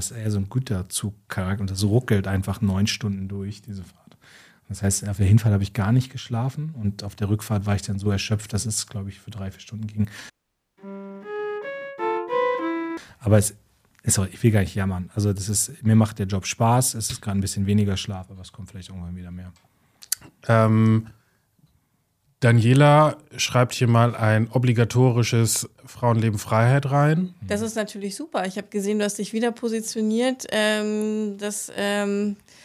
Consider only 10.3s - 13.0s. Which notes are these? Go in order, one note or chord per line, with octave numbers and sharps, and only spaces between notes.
G3
G#4
C#5
F4 A4
B4 C5
E4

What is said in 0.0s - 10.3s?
das ist eher so ein Güterzugcharakter. Und das ruckelt einfach neun Stunden durch, diese Fahrt. Das heißt, auf der Hinfahrt habe ich gar nicht geschlafen und auf der Rückfahrt war ich dann so erschöpft, dass es, glaube ich, für drei, vier Stunden ging.